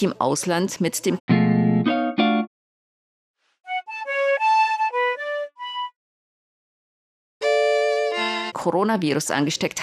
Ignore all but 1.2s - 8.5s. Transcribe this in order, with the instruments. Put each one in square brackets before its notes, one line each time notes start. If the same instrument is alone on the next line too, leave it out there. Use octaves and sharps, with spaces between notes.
[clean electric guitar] B2 F3 G#3 A3 F4
B3 D#4 E4 C5 C#5 F5
A3 D4 F4 F#4 D5 F5
[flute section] F#5
A5
C#5
A5
A5
B4
D5
B5
[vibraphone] A4 F5 [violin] D5
[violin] A3 F4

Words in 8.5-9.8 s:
Coronavirus angesteckt